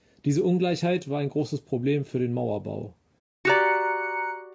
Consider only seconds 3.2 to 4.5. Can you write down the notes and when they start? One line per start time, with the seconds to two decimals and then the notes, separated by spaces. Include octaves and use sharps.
3.45 F#4 G4 D5 A#5 F#6 C#7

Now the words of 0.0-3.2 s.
Diese Ungleichheit war ein großes Problem für den Mauerbau.